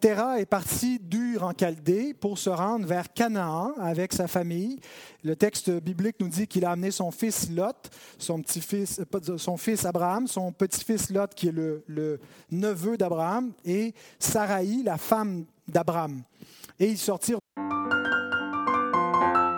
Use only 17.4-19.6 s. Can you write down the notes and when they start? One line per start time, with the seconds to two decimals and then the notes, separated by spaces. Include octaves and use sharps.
17.57 G2
17.71 D6
17.85 B3
17.91 F6
18.05 G6
18.11 G2 F6
18.32 F6
18.39 G2
18.53 D6
18.66 B3 C6
18.74 D6
18.93 F3 C6
19.14 C6
19.21 F2
19.35 E6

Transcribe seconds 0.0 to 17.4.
Terah est parti d'Ur en Chaldée pour se rendre vers Canaan avec sa famille. Le texte biblique nous dit qu'il a amené son fils Lot, son, petit-fils, euh, son fils Abraham, son petit-fils Lot qui est le, neveu d'Abraham, et Sarai, la femme d'Abraham. Et ils sortirent